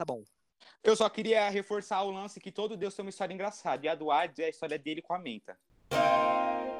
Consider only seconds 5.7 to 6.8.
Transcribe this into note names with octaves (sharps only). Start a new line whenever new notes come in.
A#3 C4 D#4 F4